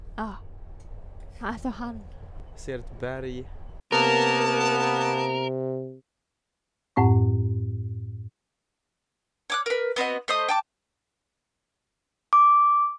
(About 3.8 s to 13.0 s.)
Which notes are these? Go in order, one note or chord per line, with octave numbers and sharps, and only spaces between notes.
C3 A#3 B3 A#4 A5
F#2 A2 C4 C#6
C#5 D6 F#6
A#4 B4
B3 C4 F#4 D#5
A3 C5 D#5 D#6
G5 A5 D6
D6